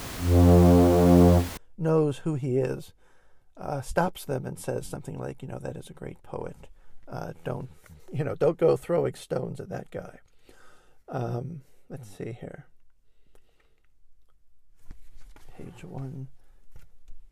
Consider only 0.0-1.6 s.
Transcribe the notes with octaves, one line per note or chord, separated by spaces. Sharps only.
F2